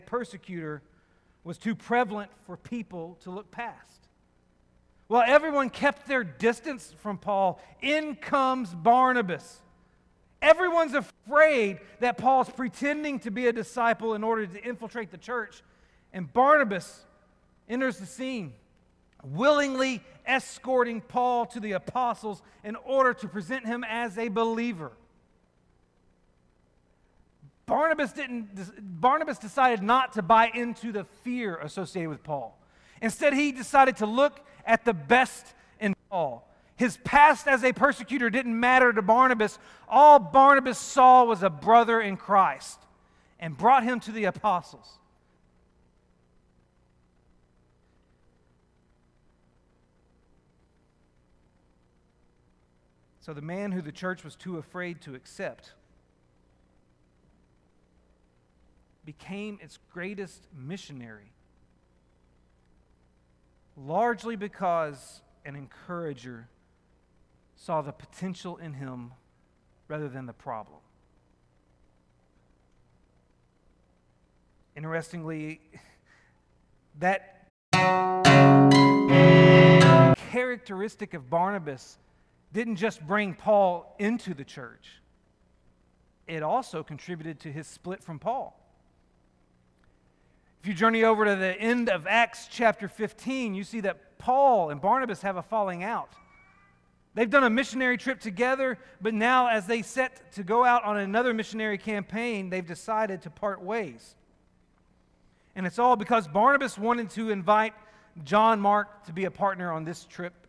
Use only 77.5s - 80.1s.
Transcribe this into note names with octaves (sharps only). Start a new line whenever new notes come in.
F#3
C#3 F#3 G#3
B5 C6
C#3 E3 F#3
C3 E4